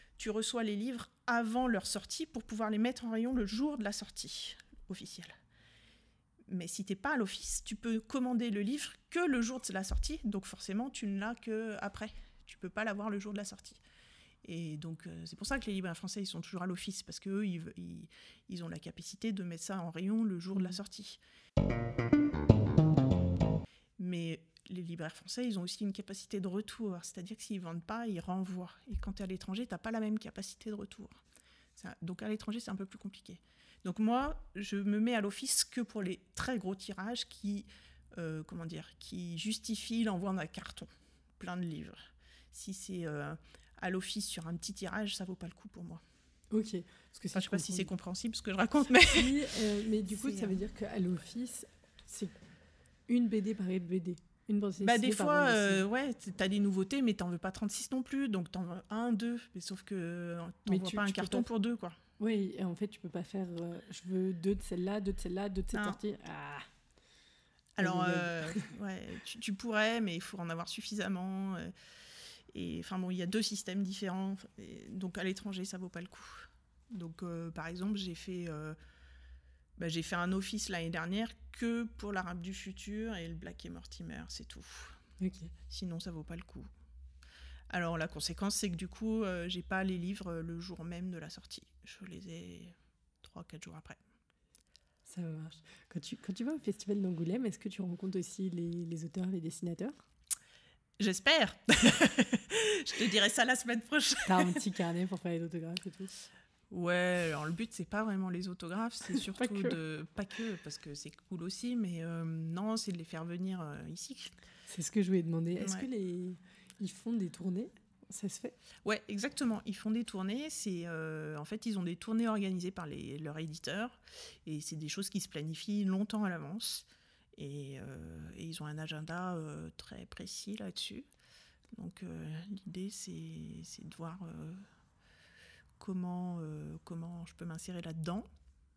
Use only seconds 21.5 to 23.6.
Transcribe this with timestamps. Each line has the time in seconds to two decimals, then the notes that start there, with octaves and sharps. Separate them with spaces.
21.57 F#1
21.69 A#2
21.98 A#2
22.13 D4
22.33 D2
22.49 G#2
22.66 D2
22.77 D#3
22.97 C3
23.11 F2
23.40 G#1